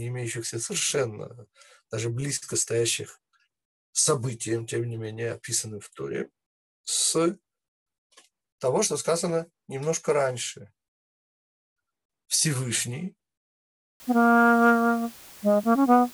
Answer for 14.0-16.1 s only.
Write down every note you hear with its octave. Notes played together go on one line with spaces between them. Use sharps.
B3
A#3
G#3
A#3
C#4
B3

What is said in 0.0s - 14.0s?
не имеющихся совершенно даже близко стоящих событием, тем не менее, описанным в Торе, с того, что сказано немножко раньше. Всевышний,